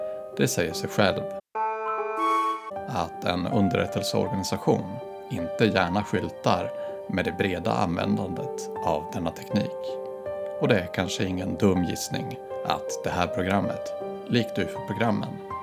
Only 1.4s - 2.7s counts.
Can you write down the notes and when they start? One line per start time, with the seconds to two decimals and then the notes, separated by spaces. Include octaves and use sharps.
1.55 A3 A5
1.86 C6 E6
1.98 G#4 G#5
2.17 E4 C#6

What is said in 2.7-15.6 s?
att en underrättelseorganisation inte gärna skyltar med det breda användandet av denna teknik. Och det är kanske ingen dum gissning att det här programmet, likt UFO-programmen,